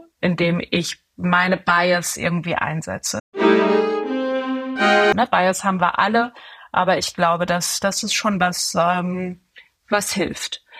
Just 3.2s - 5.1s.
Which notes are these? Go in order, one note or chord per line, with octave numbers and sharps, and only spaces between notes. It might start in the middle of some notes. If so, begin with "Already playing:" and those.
G3 A3 D#4 E4 G4
G#4 A4
C4
G#3 F4 G#4 D#5 F#5 G5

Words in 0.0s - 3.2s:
indem ich meine Bias irgendwie einsetze.